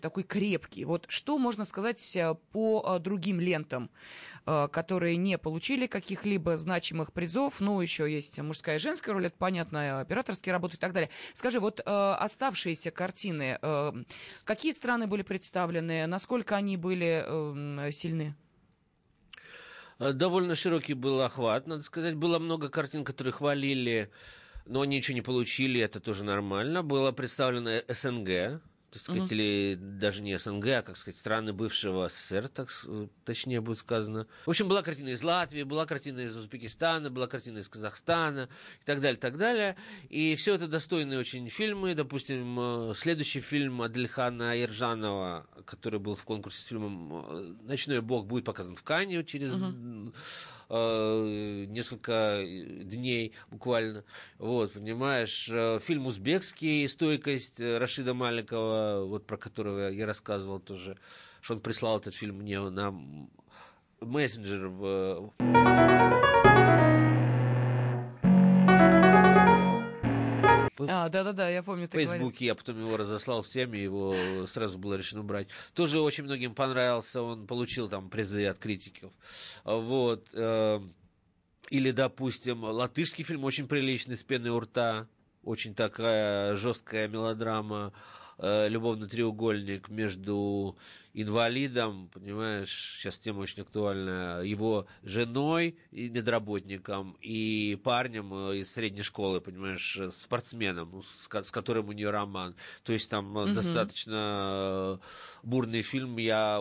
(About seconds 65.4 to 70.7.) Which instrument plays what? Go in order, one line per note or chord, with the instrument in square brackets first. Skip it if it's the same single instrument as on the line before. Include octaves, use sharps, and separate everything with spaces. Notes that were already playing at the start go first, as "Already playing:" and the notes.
Already playing: [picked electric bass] B2 G#3 B3
[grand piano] A#4
F#4
E4
F#4
A#4
B4
C#5
A#4
[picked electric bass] B2 A#3 C#4 [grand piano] G#4
[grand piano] F#4
E4
D#4
[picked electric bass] C#3 F#3 A#3
[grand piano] F#4
E4
E4
F#4
G#4
F#4
G#4
A#4
[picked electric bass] A#2 A#3 C#4
[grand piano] G#4
A#4